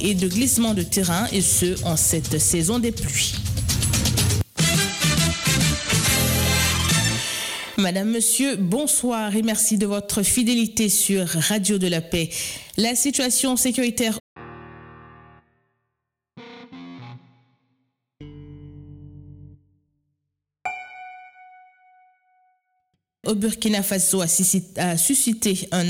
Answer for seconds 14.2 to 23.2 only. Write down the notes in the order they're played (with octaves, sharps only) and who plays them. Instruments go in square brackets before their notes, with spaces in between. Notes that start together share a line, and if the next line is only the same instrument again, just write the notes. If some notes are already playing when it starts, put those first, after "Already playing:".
[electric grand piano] D#2 A#2
[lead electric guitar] B3 A#4
F3 C4
B2 G#5
[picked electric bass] F#1 D3
[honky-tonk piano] F#5 [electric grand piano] D7